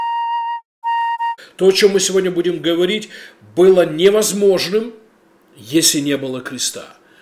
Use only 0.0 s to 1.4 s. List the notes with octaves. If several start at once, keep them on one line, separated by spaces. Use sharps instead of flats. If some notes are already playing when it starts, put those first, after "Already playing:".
Already playing: A#5
A#5
A#5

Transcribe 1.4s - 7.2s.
То, о чем мы сегодня будем говорить, было невозможным, если не было креста.